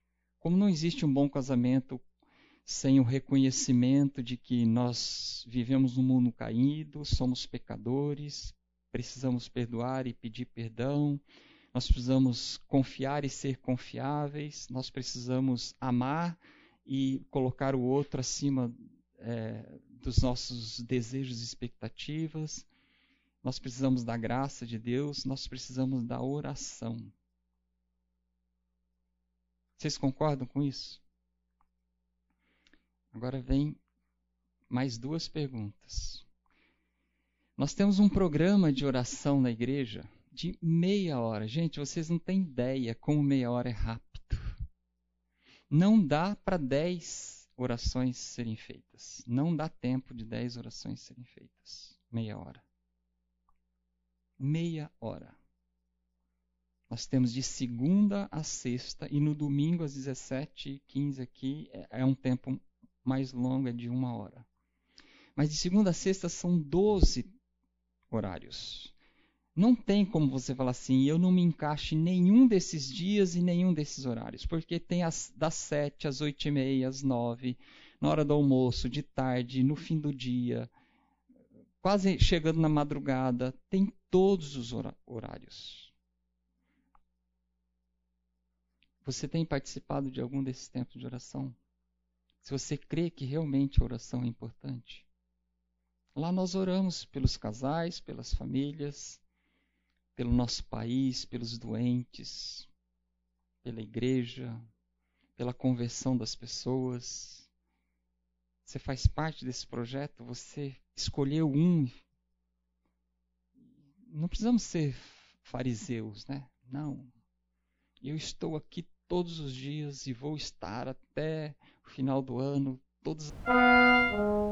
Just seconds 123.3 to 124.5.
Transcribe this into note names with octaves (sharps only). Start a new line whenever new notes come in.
B3 F5
G#3